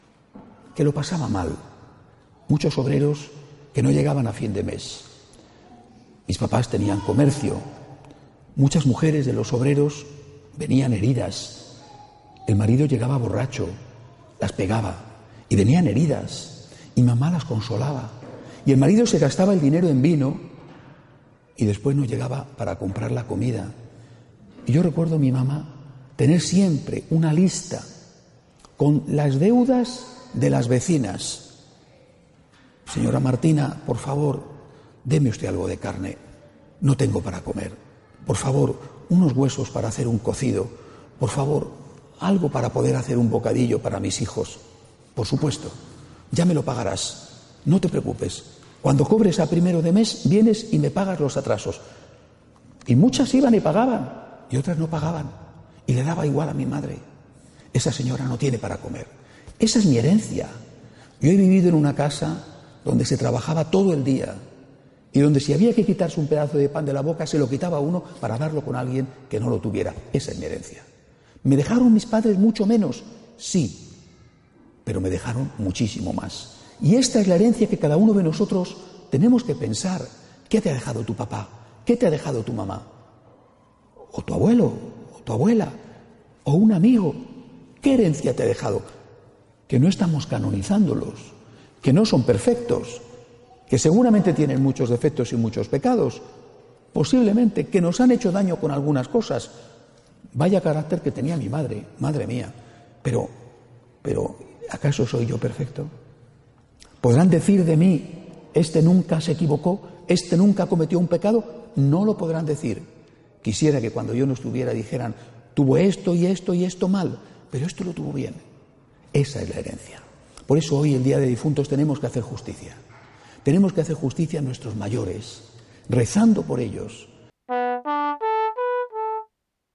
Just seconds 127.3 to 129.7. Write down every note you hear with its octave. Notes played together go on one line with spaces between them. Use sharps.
B3
D4
A4
B4
A4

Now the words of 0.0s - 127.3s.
que lo pasaba mal, muchos obreros que no llegaban a fin de mes. Mis papás tenían comercio, muchas mujeres de los obreros venían heridas, el marido llegaba borracho, las pegaba, y venían heridas y mamá las consolaba. Y el marido se gastaba el dinero en vino y después no llegaba para comprar la comida. Y yo recuerdo a mi mamá tener siempre una lista con las deudas de las vecinas. Señora Martina, por favor, deme usted algo de carne. No tengo para comer. Por favor, unos huesos para hacer un cocido. Por favor, algo para poder hacer un bocadillo para mis hijos. Por supuesto, ya me lo pagarás. No te preocupes. Cuando cobres a primero de mes, vienes y me pagas los atrasos. Y muchas iban y pagaban, y otras no pagaban. Y le daba igual a mi madre. Esa señora no tiene para comer. Esa es mi herencia. Yo he vivido en una casa donde se trabajaba todo el día y donde si había que quitarse un pedazo de pan de la boca, se lo quitaba uno para darlo con alguien que no lo tuviera. Esa es mi herencia. ¿Me dejaron mis padres mucho menos? Sí, pero me dejaron muchísimo más. Y esta es la herencia que cada uno de nosotros tenemos que pensar. ¿Qué te ha dejado tu papá? ¿Qué te ha dejado tu mamá? ¿O tu abuelo? ¿O tu abuela? ¿O un amigo? ¿Qué herencia te ha dejado? Que no estamos canonizándolos, que no son perfectos, que seguramente tienen muchos defectos y muchos pecados, posiblemente que nos han hecho daño con algunas cosas. Vaya carácter que tenía mi madre, madre mía. Pero, pero, ¿acaso soy yo perfecto? ¿Podrán decir de mí, este nunca se equivocó, este nunca cometió un pecado? No lo podrán decir. Quisiera que cuando yo no estuviera dijeran, tuvo esto y esto y esto mal, pero esto lo tuvo bien. Esa es la herencia. Por eso hoy, el Día de Difuntos, tenemos que hacer justicia. Tenemos que hacer justicia a nuestros mayores, rezando por ellos